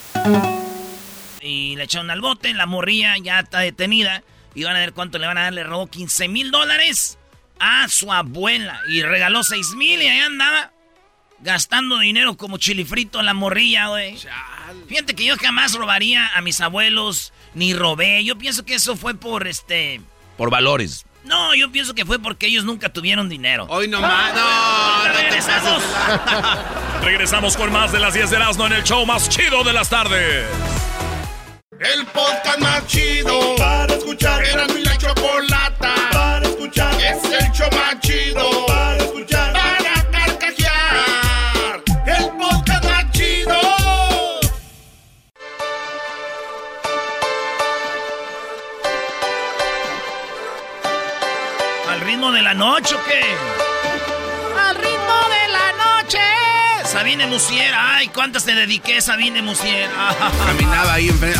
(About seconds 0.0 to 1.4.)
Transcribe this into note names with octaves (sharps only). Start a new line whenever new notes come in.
F#4
G#3
G3
F#4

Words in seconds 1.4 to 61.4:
Y le echaron al bote. La morrilla ya está detenida. Y van a ver cuánto le van a dar. Le robó 15 mil dólares a su abuela. Y regaló 6 mil y ahí andaba gastando dinero como chilifrito la morrilla, güey. Fíjate que yo jamás robaría a mis abuelos, ni robé. Yo pienso que eso fue por este. Por valores. No, yo pienso que fue porque ellos nunca tuvieron dinero. Hoy no más. No, no te Regresamos. Regresamos con más de las 10 de Erasmo en el show más chido de las tardes. El podcast más chido para escuchar. Era mi la chocolata para escuchar. Es el show más chido para escuchar. Ritmo de la noche o qué? ¡Al ritmo de la noche! Sabine Musier, ay, ¿cuántas te dediqué, Sabine Musier? Caminaba ahí enfrente.